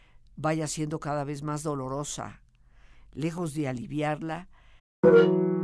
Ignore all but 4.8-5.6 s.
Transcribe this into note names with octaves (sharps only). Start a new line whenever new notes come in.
E3 F#3 B4
A#4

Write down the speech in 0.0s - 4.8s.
vaya siendo cada vez más dolorosa. Lejos de aliviarla,